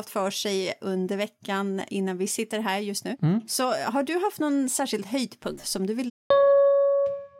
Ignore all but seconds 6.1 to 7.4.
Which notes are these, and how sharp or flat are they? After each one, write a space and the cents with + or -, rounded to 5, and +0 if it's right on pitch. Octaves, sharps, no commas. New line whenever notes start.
C#5 +15